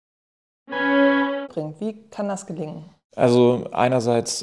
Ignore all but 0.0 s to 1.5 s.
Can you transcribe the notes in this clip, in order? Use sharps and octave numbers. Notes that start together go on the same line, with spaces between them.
C#4 B4 G#5